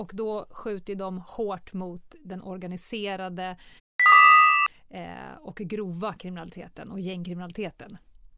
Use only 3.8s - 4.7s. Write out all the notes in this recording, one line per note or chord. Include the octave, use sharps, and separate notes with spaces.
B6
D#6
D6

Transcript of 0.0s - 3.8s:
Och då skjuter de hårt mot den organiserade